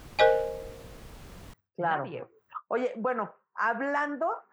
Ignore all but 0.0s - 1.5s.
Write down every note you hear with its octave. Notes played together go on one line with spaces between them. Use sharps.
A#4 C5 D#5 G#5